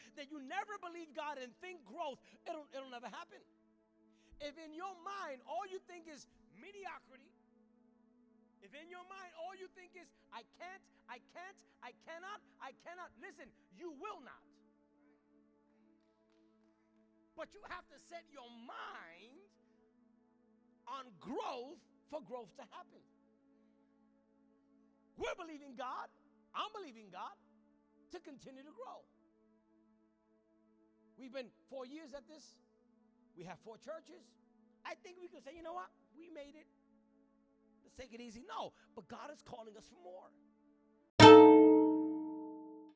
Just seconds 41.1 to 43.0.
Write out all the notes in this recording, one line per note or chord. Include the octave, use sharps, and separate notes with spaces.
D#4 A4